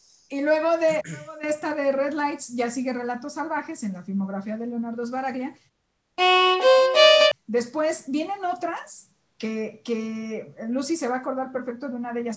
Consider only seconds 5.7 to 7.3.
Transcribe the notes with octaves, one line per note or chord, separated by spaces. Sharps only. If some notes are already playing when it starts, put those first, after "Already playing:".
F#4
C5
D5 D#5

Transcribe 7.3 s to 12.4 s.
Después vienen otras que, que Lucy se va a acordar perfecto de una de ellas.